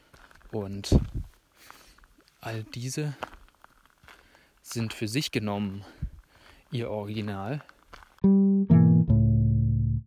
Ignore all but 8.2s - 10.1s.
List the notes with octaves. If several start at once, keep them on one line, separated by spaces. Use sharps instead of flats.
G3
G#2 B2 E3 A#3
C#2 A2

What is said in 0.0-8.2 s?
Und all diese sind für sich genommen ihr Original.